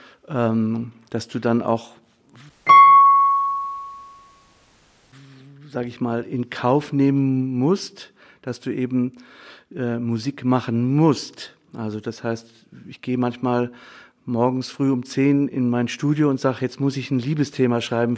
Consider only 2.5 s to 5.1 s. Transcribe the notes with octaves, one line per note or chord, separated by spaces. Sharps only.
C#6 C7